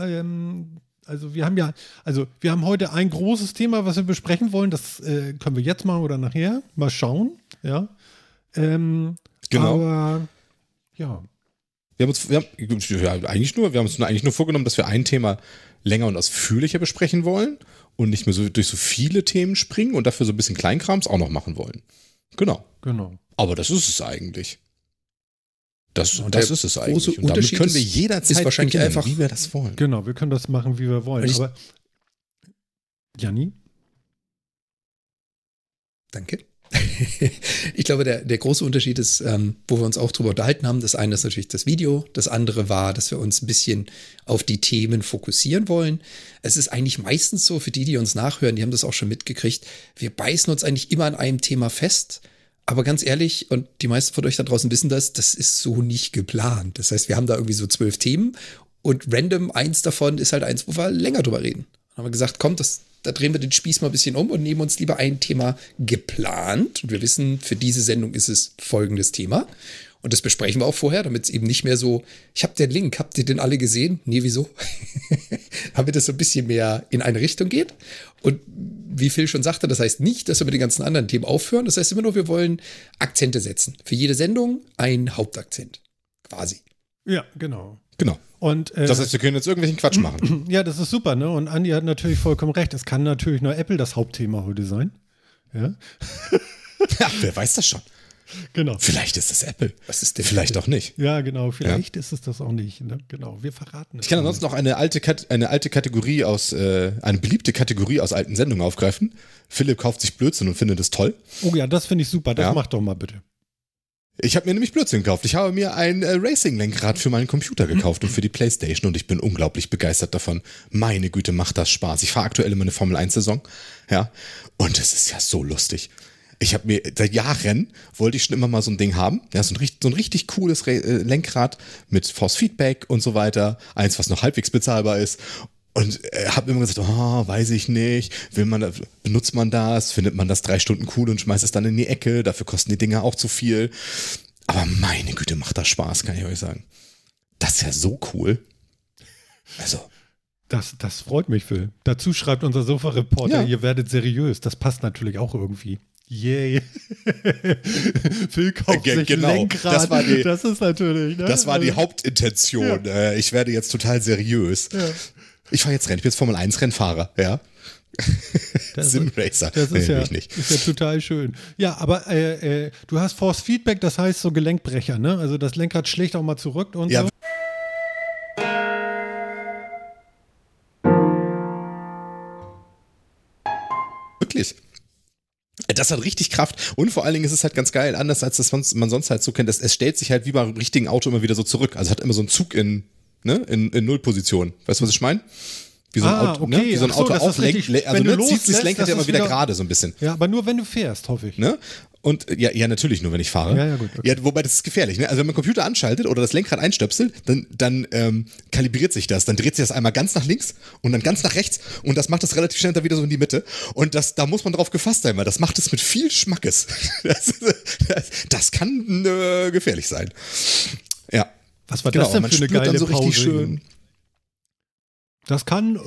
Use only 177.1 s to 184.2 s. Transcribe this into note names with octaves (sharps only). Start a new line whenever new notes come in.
E5
G#3 A#3 F5
D#3 F3 A#3
G#5
C6